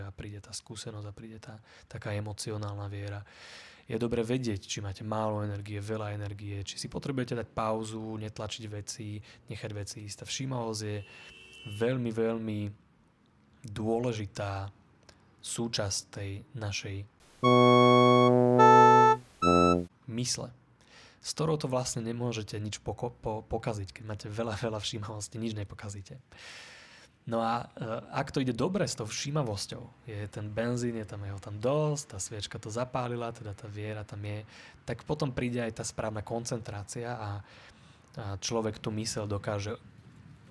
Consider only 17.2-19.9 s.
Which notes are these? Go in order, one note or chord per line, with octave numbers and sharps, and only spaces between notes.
B2 C#6
A4
F2 E6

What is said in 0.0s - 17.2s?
a príde tá skúsenosť a príde tá taká emocionálna viera. Je dobre vedieť, či máte málo energie, veľa energie, či si potrebujete dať pauzu, netlačiť veci, nechať veci ísť. Tá všímavosť je veľmi, veľmi dôležitá súčasť tej našej